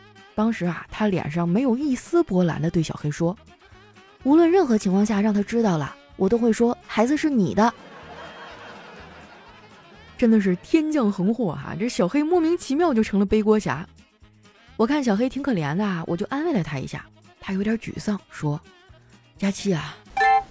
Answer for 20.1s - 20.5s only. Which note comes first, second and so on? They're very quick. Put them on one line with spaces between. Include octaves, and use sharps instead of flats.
G5 A4 C6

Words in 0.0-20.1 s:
当时啊，他脸上没有一丝波澜的对小黑说：“无论任何情况下让他知道了，我都会说孩子是你的。”真的是天降横祸哈！这小黑莫名其妙就成了背锅侠。我看小黑挺可怜的，我就安慰了他一下。他有点沮丧，说：“佳期啊，